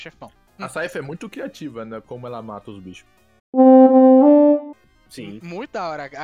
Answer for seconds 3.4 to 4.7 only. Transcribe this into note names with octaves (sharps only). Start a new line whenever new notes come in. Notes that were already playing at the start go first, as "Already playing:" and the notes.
C4
C4
D4